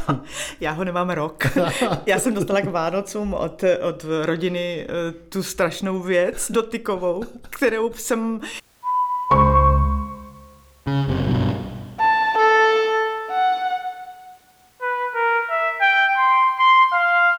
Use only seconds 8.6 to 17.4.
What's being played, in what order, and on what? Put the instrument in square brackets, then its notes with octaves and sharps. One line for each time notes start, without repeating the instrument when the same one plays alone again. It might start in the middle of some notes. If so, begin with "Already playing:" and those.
[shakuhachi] B5
[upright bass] C#2 [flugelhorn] C5 [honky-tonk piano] C#6
[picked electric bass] C#3
F#1 C3
B1 G2 B2
[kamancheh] A5
A4
F#5
[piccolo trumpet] B4
A#4
E5
G5
C6
C6
F5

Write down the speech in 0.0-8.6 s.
Já ho nemám rok. Já jsem dostala k Vánocům od, od rodiny eh, tu strašnou věc dotykovou, kterou jsem